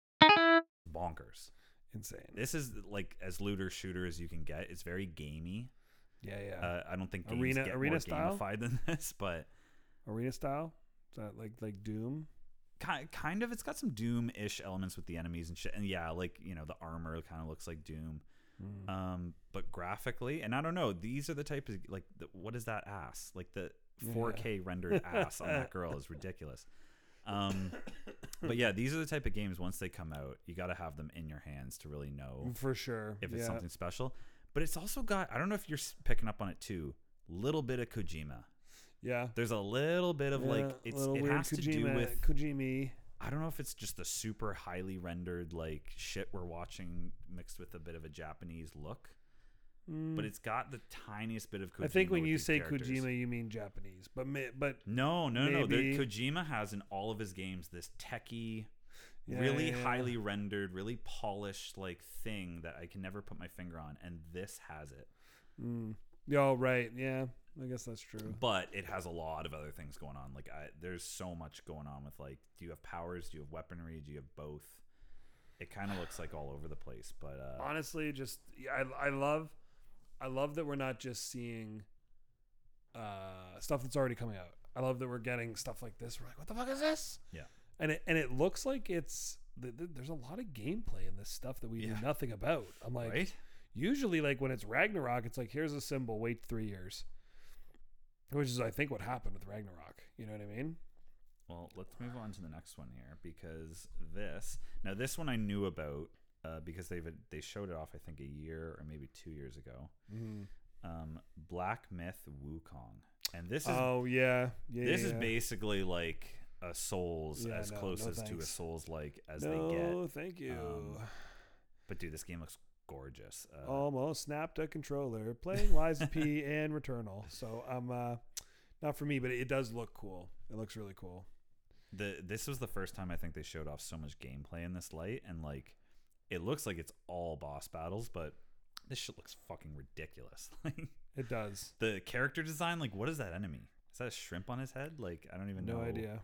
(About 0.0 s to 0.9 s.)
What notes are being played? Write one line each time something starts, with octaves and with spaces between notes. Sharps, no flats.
D#4
G#4
E4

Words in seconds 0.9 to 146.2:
bonkers. insane. This is like as looter shooter as you can get. It's very gamey. Yeah, yeah. Uh, I don't think games Arena- get arena more style? gamified than this, but Arena style. Is that like like Doom? Kind kind of. It's got some Doom ish elements with the enemies and shit. And yeah, like you know, the armor kind of looks like Doom. Hmm. Um, but graphically, and I don't know. These are the type of like the, what is that ass? Like the 4K rendered ass on that girl is ridiculous. Um, but yeah, these are the type of games. Once they come out, you got to have them in your hands to really know For sure. if it's yeah. something special. But it's also got I don't know if you're picking up on it too. Little bit of Kojima. Yeah. There's a little bit of Yeah, like it's it has to do with Kojima. I don't know if it's just the super highly rendered like shit we're watching mixed with a bit of a Japanese look. Mm. But it's got the tiniest bit of Kojima. I think when you say characters. Kojima, you mean Japanese. But but No, no, no. Maybe. The, Kojima has in all of his games this techie, Yeah, really yeah, highly rendered, really polished like thing that I can never put my finger on, and this has it. Mm. Oh right, yeah. I guess that's true. But it has a lot of other things going on. Like I, there's so much going on with like, do you have powers? Do you have weaponry? Do you have both? It kind of looks like all over the place, but uh, Honestly, just yeah, I I love I love that we're not just seeing uh stuff that's already coming out. I love that we're getting stuff like this. We're like, what the fuck is this? yeah, And it and it looks like it's th- th- there's a lot of gameplay in this stuff that we Yeah. knew nothing about. I'm like, right? Usually like when it's Ragnarok, it's like here's a symbol, wait three years. which is I think what happened with Ragnarok. You know what I mean? Well, let's move on to the next one here because this now this one I knew about uh, because they've they showed it off I think a year or maybe two years ago. Mm-hmm. Um, Black Myth Wukong, and this is Oh yeah, yeah. this yeah, is yeah. basically like a Souls as no, close no as to a. Souls like as No, they get. Oh, thank you. Um, But dude, this game looks gorgeous. Uh, Almost snapped a controller playing Lies P and Returnal. So I'm uh, not for me, but it does look cool. It looks really cool. the this was the first time I think they showed off so much gameplay in this light, and like it looks like it's all boss battles, but this shit looks fucking ridiculous. Like It does. the character design, like what is that enemy? Is that a shrimp on his head? Like I don't even No know idea.